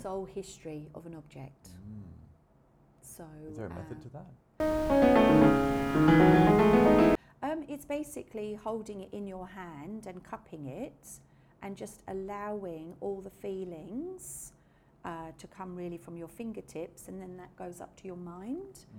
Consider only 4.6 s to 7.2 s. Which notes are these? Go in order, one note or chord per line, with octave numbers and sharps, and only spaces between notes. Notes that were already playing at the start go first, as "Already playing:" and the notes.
Already playing: D#4
C#4
B3
A3
D#3
C#3
D#3
E3
F#3
F#3
G#3
A3
B3
D#4
E4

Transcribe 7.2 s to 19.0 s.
Um, it's basically holding it in your hand and cupping it and just allowing all the feelings uh, to come really from your fingertips and then that goes up to your mind.